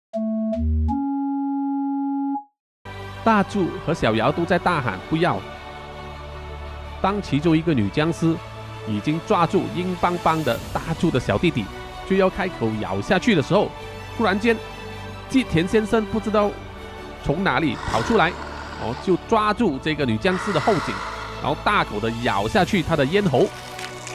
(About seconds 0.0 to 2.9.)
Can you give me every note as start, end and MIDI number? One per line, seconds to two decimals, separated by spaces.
0.15 0.52 57
0.55 0.88 39
0.89 2.34 61